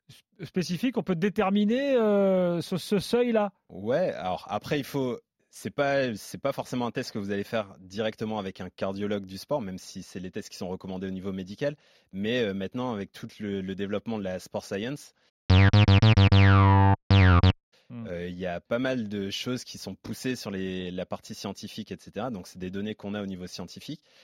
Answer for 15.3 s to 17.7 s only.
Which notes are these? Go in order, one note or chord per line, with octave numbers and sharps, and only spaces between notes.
F#2
G2
G#2
G2
A2
G2
G2
G2
F#2
F2
F#2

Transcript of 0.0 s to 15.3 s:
spécifique, on peut déterminer ce, ce seuil-là. Ouais. Alors après, il faut c'est pas c'est pas forcément un test que vous allez faire directement avec un cardiologue du sport, même si c'est les tests qui sont recommandés au niveau médical. Mais euh, maintenant, avec tout le, développement de la sport science,